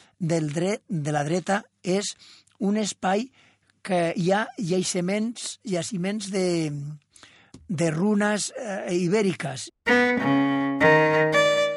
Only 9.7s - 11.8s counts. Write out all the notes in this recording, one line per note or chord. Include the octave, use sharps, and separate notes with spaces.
B3
C#3
D#3
D5